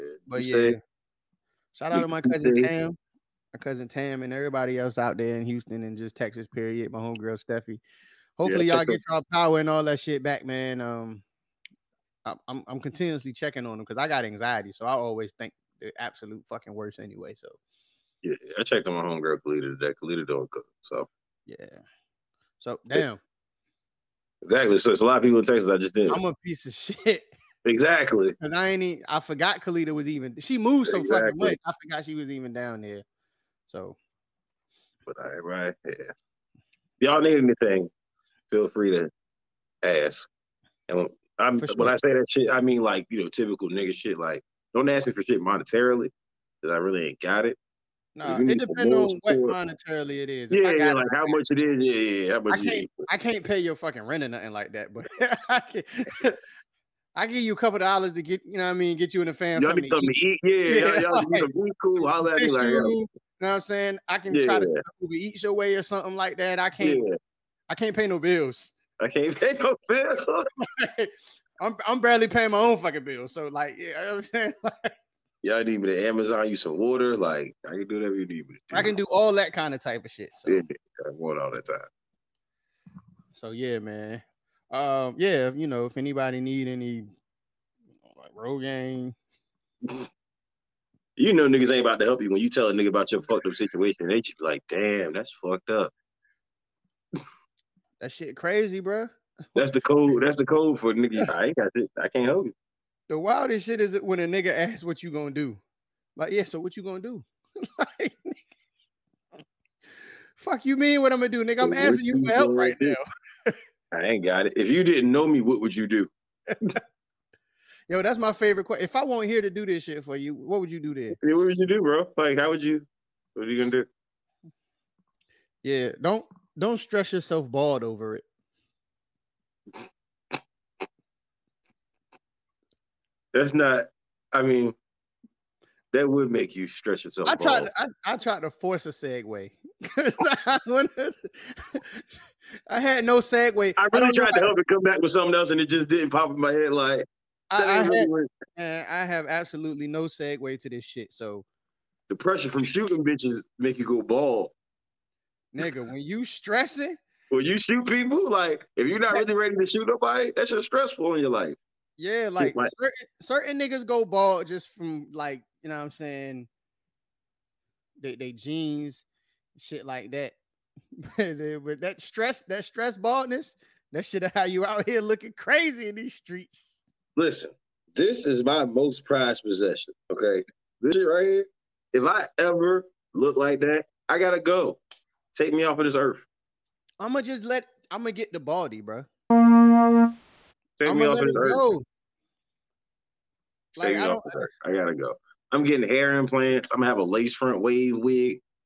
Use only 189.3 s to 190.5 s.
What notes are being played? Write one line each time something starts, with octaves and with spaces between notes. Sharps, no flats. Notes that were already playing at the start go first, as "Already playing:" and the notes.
Already playing: A#3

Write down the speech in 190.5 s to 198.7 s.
Take I'ma me off of this earth. go. Like I don't. I gotta go. I'm getting hair implants. I'm gonna have a lace front wave wig.